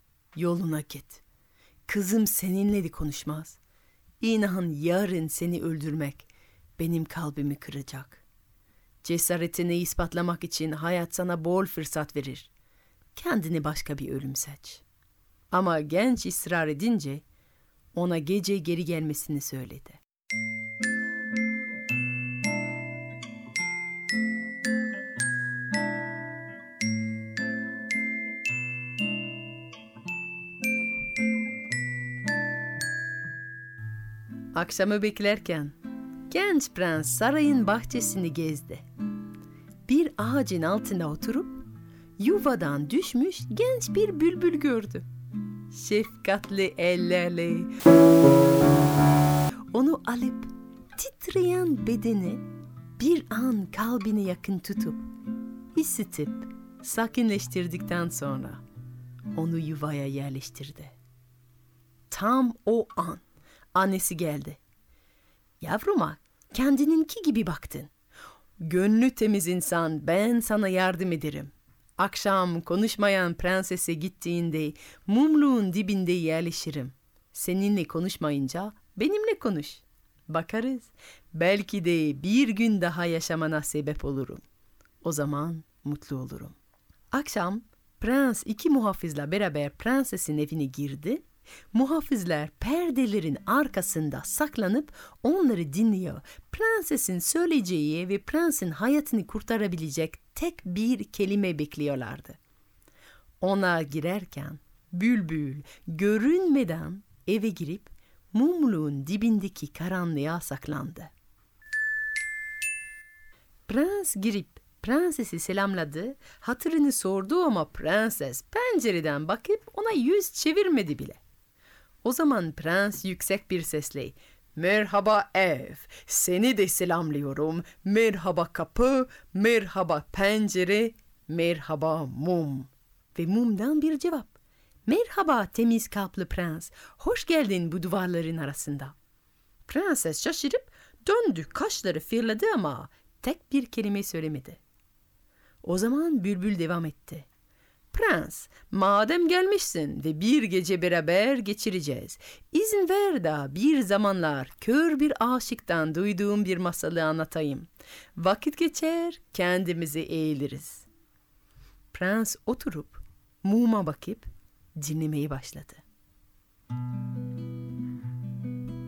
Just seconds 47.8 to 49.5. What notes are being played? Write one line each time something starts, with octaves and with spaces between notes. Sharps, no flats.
E3 C#4 E4
C#3
D2
D2